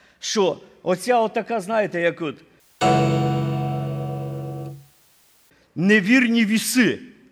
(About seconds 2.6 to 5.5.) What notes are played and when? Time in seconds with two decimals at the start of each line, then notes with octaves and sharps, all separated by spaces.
2.81 C#2 F#2 E3 A4 F#5